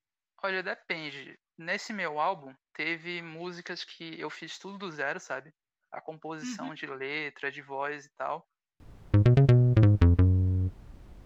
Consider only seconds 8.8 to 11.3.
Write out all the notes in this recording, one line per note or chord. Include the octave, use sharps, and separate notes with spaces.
G#2
B2
C#3
B2
A2
G#2
F2
F#2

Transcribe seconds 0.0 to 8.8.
Olha, depende. Nesse meu álbum, teve músicas que eu fiz tudo do zero, sabe? A composição Uhum. de letra, de voz e tal.